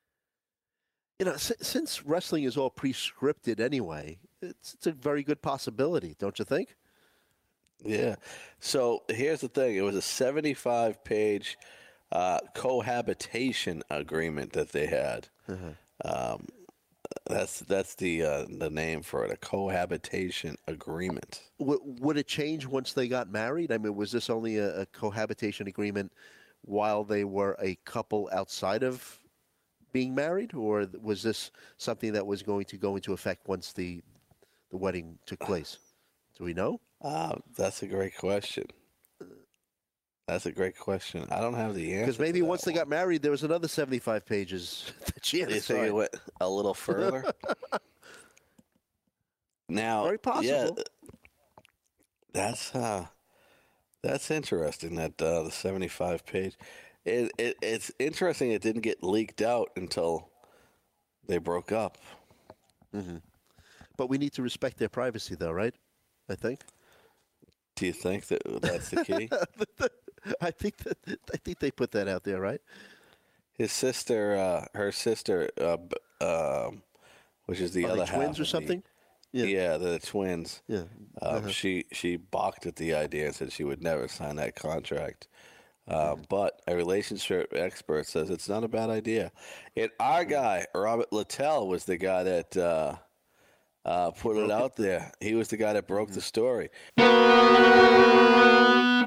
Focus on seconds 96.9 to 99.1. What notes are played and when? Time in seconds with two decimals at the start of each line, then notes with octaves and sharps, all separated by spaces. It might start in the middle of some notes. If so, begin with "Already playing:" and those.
96.99 A#3 B3 F#4 B4